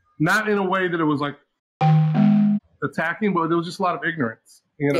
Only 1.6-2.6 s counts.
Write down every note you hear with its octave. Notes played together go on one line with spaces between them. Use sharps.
D#3 G5
G#3 B3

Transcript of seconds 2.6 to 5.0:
attacking, but there was just a lot of ignorance, you know?